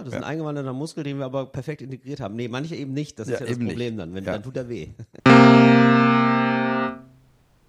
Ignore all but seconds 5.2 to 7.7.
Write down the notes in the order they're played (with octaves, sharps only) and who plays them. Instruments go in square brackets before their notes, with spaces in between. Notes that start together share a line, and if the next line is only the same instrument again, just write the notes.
[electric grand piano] C3 A#3